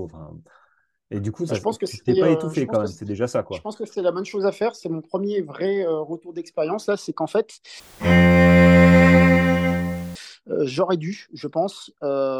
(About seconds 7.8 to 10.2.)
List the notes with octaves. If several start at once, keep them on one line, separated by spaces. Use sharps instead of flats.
F2 C4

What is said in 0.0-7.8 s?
Enfin. Et du coup, ça, je pense que c'était pas étouffé quand même, c'est déjà ça. Quoi. Je pense que c'est la bonne chose à faire. C'est mon premier vrai retour d'expérience là. C'est qu'en fait,